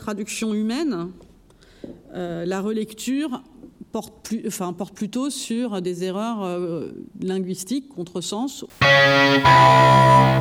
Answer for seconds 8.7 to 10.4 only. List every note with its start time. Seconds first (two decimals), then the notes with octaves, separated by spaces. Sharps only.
8.82 C#3 C#4
9.45 C2 B5